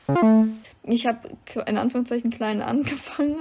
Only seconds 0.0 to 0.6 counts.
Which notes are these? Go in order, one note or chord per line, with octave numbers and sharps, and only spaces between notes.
C#3
F4
A3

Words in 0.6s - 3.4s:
ich habe in Anführungszeichen klein angefangen.